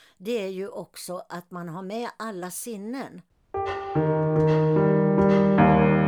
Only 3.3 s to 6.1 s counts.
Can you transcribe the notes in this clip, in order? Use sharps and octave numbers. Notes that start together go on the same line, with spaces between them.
G4
D#3
D#3
G3
G3
D#2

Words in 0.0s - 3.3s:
det är ju också att man har med alla sinnen.